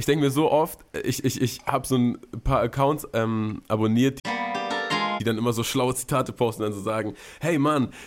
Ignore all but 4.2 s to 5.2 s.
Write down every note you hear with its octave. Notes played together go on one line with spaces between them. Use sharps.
G3 A#3 B3
G4
A4 A#4
G#3 F4 A#5 C6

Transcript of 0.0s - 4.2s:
Ich denke mir so oft, ich, ich, ich habe so ein paar Accounts ähm, abonniert,